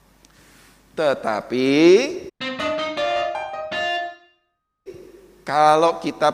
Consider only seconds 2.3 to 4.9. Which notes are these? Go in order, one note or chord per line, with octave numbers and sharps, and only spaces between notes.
C4
D4 D#5
D#4
F4 D5
D5
D#5
G5
D#5
F4 D#5